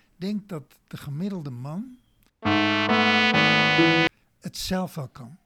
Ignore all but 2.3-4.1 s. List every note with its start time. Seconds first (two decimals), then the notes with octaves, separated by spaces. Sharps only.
2.44 G#2 A3
2.89 A3 B3
3.34 G#1 B3
3.78 E3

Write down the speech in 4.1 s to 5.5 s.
het zelf wel kan.